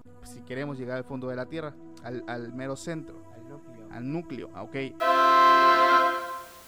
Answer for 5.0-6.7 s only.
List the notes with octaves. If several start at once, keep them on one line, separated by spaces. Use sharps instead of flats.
F4 C5 E5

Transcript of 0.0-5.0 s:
si queremos llegar al fondo de la Tierra, al, mero centro, al núcleo. Al núcleo, ok.